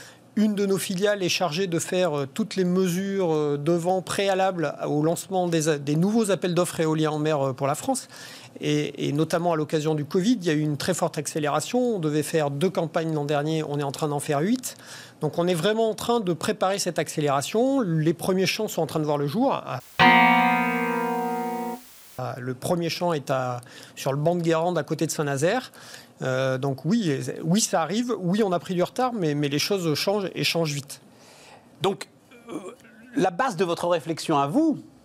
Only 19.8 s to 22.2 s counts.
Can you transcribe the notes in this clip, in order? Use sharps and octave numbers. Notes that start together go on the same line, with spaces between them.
F3 A#3 B3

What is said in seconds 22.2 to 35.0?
Le premier champ est à, sur le banc de Guérande à côté de Saint-Nazaire. donc oui, oui, ça arrive. Oui, on a pris du retard, mais, mais les choses changent et changent vite. Donc la base de votre réflexion à vous,